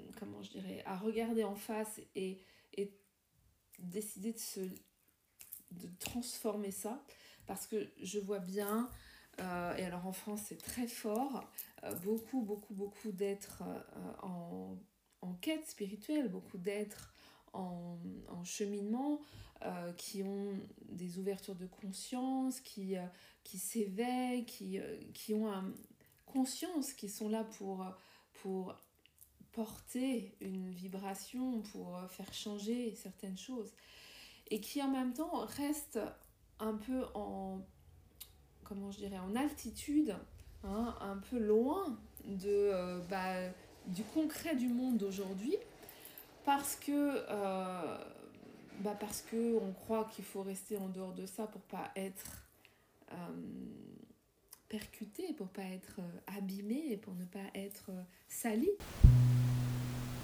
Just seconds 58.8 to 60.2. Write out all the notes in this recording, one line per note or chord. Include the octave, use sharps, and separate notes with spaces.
B2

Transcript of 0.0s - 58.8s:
comment je dirais, à regarder en face et et décider de, se, de transformer ça. Parce que je vois bien, euh, et alors en France c'est très fort, euh, beaucoup, beaucoup, beaucoup d'êtres euh, en, en, quête spirituelle, beaucoup d'êtres en, en, cheminement, qui ont des ouvertures de conscience, qui, qui s'éveillent, qui, qui ont un, conscience, qui sont là pour, pour porter une vibration, pour euh, faire changer certaines choses. Et qui en même temps reste un peu en, comment je dirais, en altitude, hein, un peu loin de, euh, bah, du concret du monde d'aujourd'hui, parce que, euh, bah parce que on croit qu'il faut rester en dehors de ça pour pas être percuté, pour pas être abîmé, pour ne pas être sali.